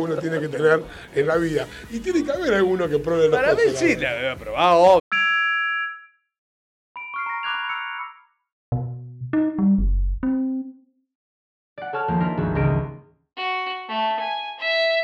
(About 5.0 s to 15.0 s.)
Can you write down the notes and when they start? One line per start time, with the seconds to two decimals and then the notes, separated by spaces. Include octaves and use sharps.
5.12 E6 G#6 D7 F7
6.96 B5 D7
7.14 C#6 F6 C7
7.26 A#5 A#6
7.43 B5 D6 F#6 G#6 F7
7.54 B5
7.69 E6 C#7
8.72 B2
9.33 D#4
9.59 G3
9.78 F#1
10.23 C4
11.78 D5 F#5
11.93 A4 C#5 A5 F6
12.08 D#2 F3 G#3 A#3
12.20 D4 E4 F4 A#4
12.37 G#1 D2 G3 F#4 A4
12.55 C#2 E3 D#5 A#6 D7
13.37 F#4
13.88 A3
14.20 G#5
14.59 E5